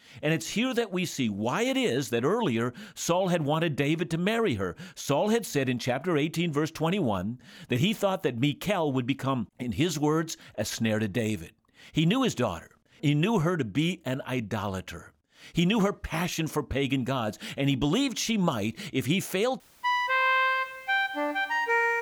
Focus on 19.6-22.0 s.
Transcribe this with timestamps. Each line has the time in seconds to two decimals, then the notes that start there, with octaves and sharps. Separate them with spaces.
19.84 B5
20.09 C5
20.88 G5
21.16 D4
21.35 G5
21.50 A#5
21.68 A#4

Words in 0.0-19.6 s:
And it's here that we see why it is that earlier Saul had wanted David to marry her. Saul had said in chapter 18, verse 21, that he thought that Michal would become, in his words, a snare to David. He knew his daughter. He knew her to be an idolater. He knew her passion for pagan gods, and he believed she might, if he failed